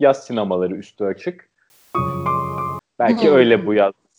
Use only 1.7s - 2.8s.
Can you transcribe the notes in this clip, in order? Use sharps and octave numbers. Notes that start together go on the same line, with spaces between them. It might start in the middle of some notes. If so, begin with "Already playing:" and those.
F#2 C#3 F3 C#6 D#6
C6 D6
D6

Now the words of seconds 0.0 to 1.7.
yaz sinemaları üstü açık.